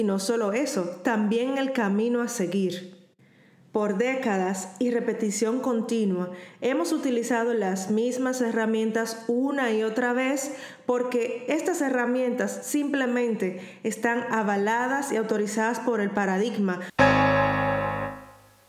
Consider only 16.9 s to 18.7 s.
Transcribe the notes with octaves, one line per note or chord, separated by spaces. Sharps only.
G#1 C4 C#5 G#5 G#6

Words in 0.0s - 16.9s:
no solo eso, también el camino a seguir. Por décadas y repetición continua, hemos utilizado las mismas herramientas una y otra vez porque estas herramientas simplemente están avaladas y autorizadas por el paradigma